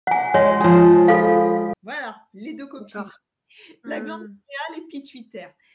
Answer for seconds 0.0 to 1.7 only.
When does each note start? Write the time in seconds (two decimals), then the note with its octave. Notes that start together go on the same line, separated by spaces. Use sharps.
0.07 F#5 G#5
0.34 G#3 C#5
0.60 F3 G#4
1.08 F4 A4 F5